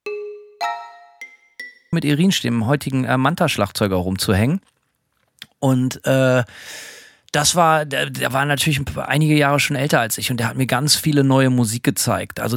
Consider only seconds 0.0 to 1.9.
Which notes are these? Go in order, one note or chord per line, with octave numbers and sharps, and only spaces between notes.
G#4
F5 G#5 A#5 E6 A#6
C7
B6